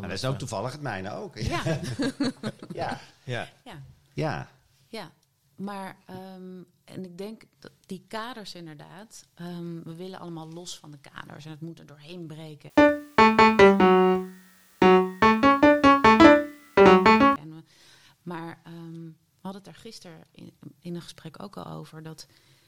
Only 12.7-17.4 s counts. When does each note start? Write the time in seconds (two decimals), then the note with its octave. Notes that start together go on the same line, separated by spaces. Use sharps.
12.77 D4
13.18 A3
13.39 A3
13.59 G3
13.80 F#3
14.82 F#3
15.22 A3
15.43 C#4
15.63 D4
15.84 C#4
16.04 A3
16.20 E4
16.24 D4
16.77 G3
16.86 F#3
17.06 A3
17.20 C#4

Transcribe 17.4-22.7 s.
En we, maar ehm, hadden het er gisteren in, in een gesprek ook al over dat